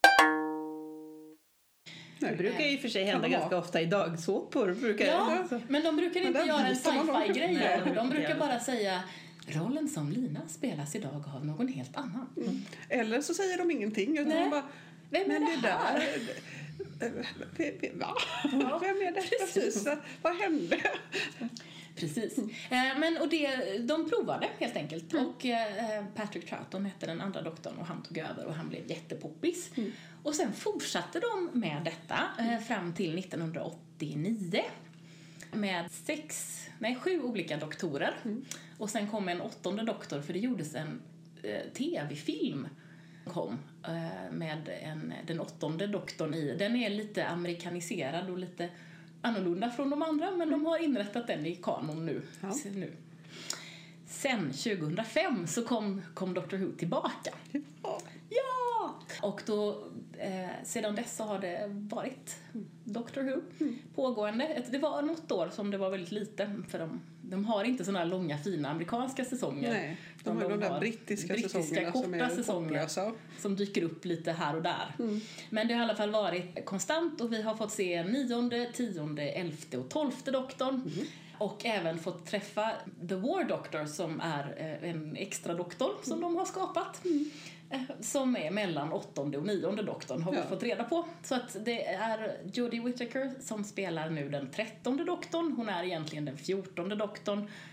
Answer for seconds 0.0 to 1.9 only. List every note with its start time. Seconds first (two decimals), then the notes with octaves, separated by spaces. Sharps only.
0.04 G5
0.19 D#3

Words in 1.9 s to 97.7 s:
Det brukar ju för sig hända det ganska ofta i dagsåpor. Brukar Ja, det. men de brukar inte göra en sci-fi-grej. De, brukar bara säga rollen som Lina spelas idag av någon helt annan. Eller så säger de ingenting. Utan Nej. de bara, Vem är men det här?" där... Va? Ja, Vem är detta? precis. Precis. Vad hände? Precis. Eh, men, och det, de provade helt enkelt. Och eh, Patrick Troughton hette den andra doktorn och han tog över och han blev jättepoppis. Och sen fortsatte de med detta eh, fram till 1989 med sex, nej sju olika doktorer. Och sen kom en åttonde doktor för det gjordes en eh, tv-film kom eh, med en, den åttonde doktorn i. Den är lite amerikaniserad och lite annorlunda från de andra men de har inrättat den i kanon nu. Ja. Nu. Sen 2005 så kom, kom Doctor Who tillbaka. Ja. Ja! Och då, eh, sedan dess så har det varit Doctor Who pågående. Ett- Det var något år som det var väldigt lite för de, de har inte sådana långa fina amerikanska säsonger. Nej, de har ju de där brittiska säsongerna som korta är säsonger hopplösa. som dyker upp lite här och där. Mm. Men det har i alla fall varit konstant och vi har fått se nionde, tionde, elfte och tolfte doktorn. Mm. Och även fått träffa The War Doctor som är eh, en extra doktor som Mm. de har skapat. Eh, Som är mellan åttonde och nionde doktorn har vi Ja. fått reda på. Så att det är Jodie Whittaker som spelar nu den trettonde doktorn. Hon är egentligen den fjortonde doktorn.